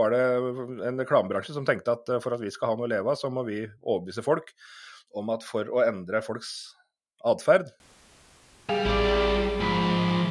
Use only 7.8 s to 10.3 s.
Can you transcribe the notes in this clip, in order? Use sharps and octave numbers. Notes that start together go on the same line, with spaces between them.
G3 G#4 F5 G#5
A1 E4 D5
G#2 F3 B5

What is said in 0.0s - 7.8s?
var det en reklamebransje som tenkte at eh, for at vi skal ha noe å leve av, så må vi overbevise folk om at for å endre folks atferd,